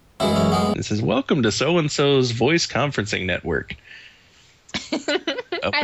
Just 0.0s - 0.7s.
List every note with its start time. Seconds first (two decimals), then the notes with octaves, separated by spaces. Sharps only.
0.20 F#2 E3 G#3 E4
0.36 C#4
0.52 G#3 B3